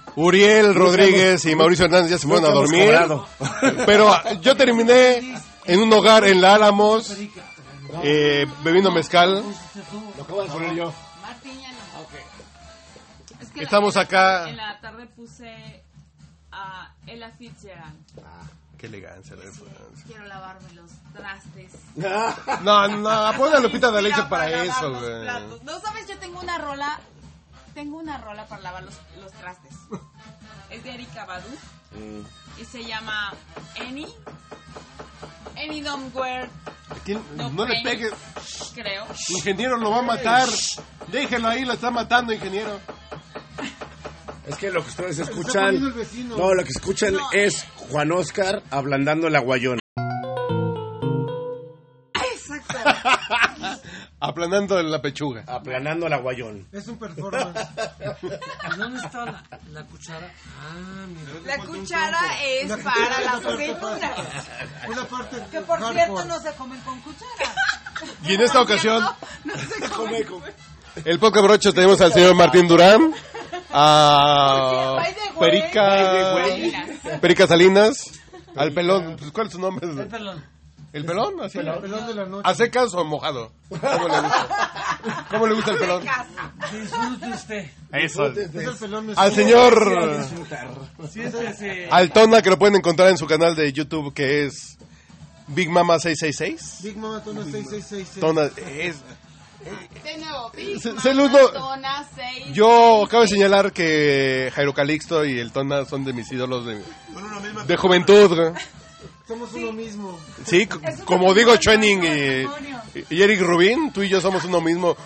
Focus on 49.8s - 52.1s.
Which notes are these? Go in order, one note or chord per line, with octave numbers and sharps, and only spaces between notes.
B2 F5
F#5
C5
B4
A2 E3 A#4
A4
C3 D#3 A#4
B4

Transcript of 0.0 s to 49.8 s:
Uriel Rodríguez y Mauricio Hernández ya se fueron a dormir. Pero ah, yo terminé en un hogar en la Álamos, eh, bebiendo mezcal. Lo acabo de poner yo. Que Estamos la- acá. En la tarde puse a Ella Fitzgerald. Qué elegancia. la Sí, quiero lavarme los trastes. No, no, pon a Lupita de Leche Mira, para lavar eso, güey. No sabes, yo tengo una rola. Tengo una rola para lavar los, los trastes. Es de Erika Badu y se llama Any. Any Don't Wear, ¿Quién- No No le pegue. creo. Ingeniero lo va a matar. Déjelo ahí, lo está matando, ingeniero. Es que lo que ustedes escuchan. No, lo que escuchan No. es Juan Oscar ablandando el aguayón.